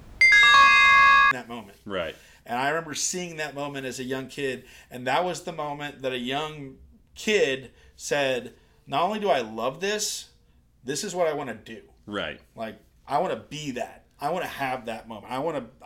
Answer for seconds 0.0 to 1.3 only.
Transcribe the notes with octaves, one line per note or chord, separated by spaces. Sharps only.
C7
G#6
D6
C#6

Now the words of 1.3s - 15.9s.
that moment Right. and I remember seeing that moment as a young kid and that was the moment that a young kid said not only do I love this this is what I want to do Right. like I want to be that I want to have that moment I want to